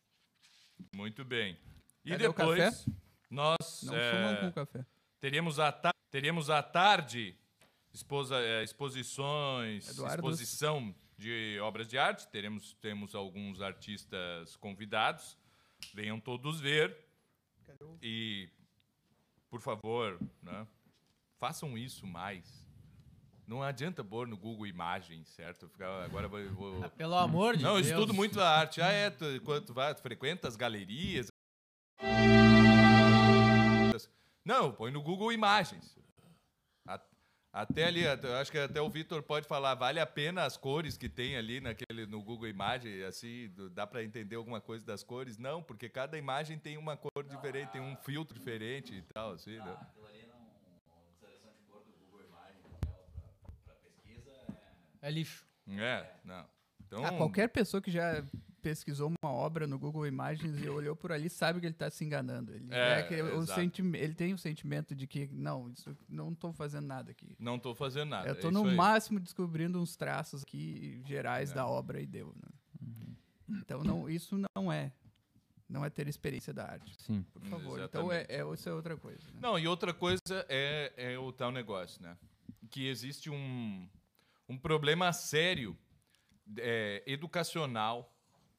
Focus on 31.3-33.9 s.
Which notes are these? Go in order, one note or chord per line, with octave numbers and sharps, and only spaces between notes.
A#1 A2 G4 E5